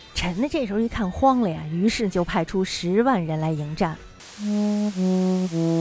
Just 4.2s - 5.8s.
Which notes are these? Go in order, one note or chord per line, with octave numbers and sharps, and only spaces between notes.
G#3
F#3
E3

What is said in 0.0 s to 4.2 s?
陈呢这时候一看慌了呀，于是就派出十万人来迎战。